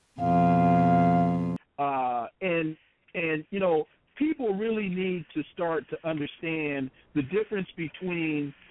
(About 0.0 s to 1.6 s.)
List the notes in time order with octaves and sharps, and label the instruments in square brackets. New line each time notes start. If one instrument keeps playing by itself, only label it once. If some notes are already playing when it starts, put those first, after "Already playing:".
[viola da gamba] F2 B2 [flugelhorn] F5